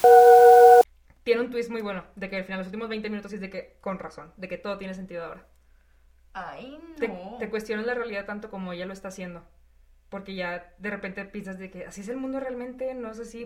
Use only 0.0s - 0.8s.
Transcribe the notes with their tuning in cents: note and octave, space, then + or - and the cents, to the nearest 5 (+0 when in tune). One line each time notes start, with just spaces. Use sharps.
A#4 +35 F#5 +0